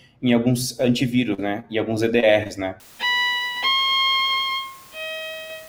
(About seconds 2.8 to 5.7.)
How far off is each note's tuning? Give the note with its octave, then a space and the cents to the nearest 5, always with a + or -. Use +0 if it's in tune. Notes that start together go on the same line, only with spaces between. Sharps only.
B5 -10
C6 +45
D#5 +35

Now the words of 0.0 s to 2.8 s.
em alguns antivírus, né, e alguns EDRs, né.